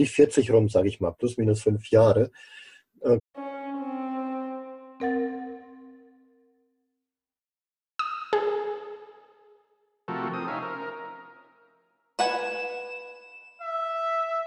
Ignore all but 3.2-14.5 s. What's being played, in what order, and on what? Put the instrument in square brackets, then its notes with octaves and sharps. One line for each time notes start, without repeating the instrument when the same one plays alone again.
[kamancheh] C#4
C4
[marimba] C4 A#4 F#5 A6
[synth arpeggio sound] D#6
G#4
[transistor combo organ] C3 F3 A3 F#4 A4 A#4
C4 D#6
C#4 D#4 E5 F5
A#4
[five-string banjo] B4 F#5 G#5 [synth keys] E7
[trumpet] E5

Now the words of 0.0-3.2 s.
die 40 rum, sage ich mal, plus minus fünf Jahre, äh,